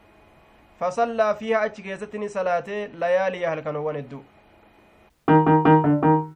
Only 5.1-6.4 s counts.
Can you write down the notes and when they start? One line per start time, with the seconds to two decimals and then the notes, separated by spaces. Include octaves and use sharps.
5.28 D#3
5.46 D#3
5.65 D#3
5.84 D3
6.03 D#3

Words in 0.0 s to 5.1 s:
فصلى فيها أتش كيستني صلاة ليالي أهل كانوا الدو.